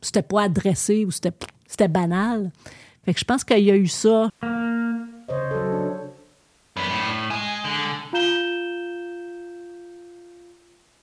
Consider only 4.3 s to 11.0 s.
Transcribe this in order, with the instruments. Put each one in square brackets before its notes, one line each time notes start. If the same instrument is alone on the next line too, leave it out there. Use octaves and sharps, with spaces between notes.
[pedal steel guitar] A#3
[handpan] C#3 C5 C#5 D#5
F#3 A4
D4
[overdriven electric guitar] F#2 B3 [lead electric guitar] D4 B4
[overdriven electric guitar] A2
[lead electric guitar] G#3 [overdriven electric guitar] G#5
[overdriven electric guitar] D3
[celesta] F4 F5 A#5 G6 E7 G7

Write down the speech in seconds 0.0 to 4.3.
pas adressé, ou c'était c'était banal. Fait que je pense qu'il y a eu ça.